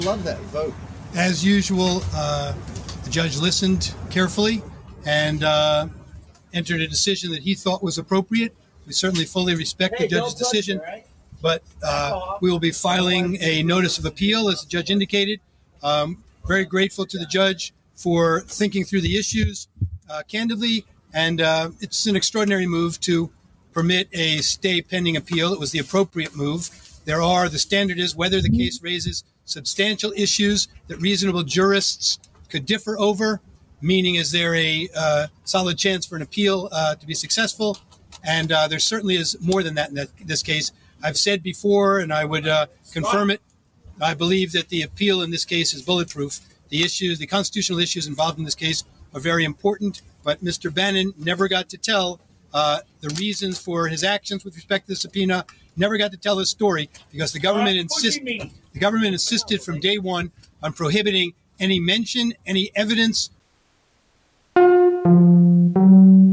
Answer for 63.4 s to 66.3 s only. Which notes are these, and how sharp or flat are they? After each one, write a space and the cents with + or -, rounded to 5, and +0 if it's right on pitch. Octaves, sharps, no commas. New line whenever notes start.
F4 +40
F3 -5
F#3 +45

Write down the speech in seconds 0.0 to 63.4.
love that vote. as usual, uh, the judge listened carefully and uh, entered a decision that he thought was appropriate. We certainly fully respect the judge's decision, but uh, we will be filing a notice of appeal, as the judge indicated. Um, very grateful to the judge for thinking through the issues uh, candidly, and uh, it's an extraordinary move to permit a stay pending appeal. It was the appropriate move. There are the standard is whether the case raises substantial issues that reasonable jurists could differ over. Meaning, is there a uh, solid chance for an appeal uh, to be successful? And uh, there certainly is more than that in that, this case. I've said before, and I would uh, confirm it. I believe that the appeal in this case is bulletproof. The issues, the constitutional issues involved in this case are very important, but Mr. Bannon never got to tell uh, the reasons for his actions with respect to the subpoena, never got to tell his story because the government insisted the government insisted from day one on prohibiting any mention, any evidence,